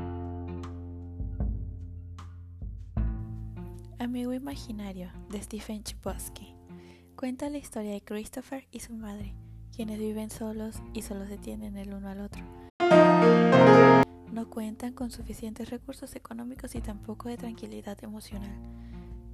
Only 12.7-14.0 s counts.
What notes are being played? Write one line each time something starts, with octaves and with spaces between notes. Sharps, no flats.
F4
F3 D#4
A#3
C3 C5
A#4
G#4
A#4
A#3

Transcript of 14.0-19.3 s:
No cuentan con suficientes recursos económicos y tampoco de tranquilidad emocional.